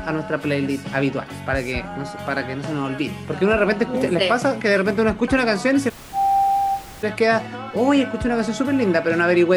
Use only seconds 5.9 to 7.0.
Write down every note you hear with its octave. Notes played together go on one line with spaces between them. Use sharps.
G5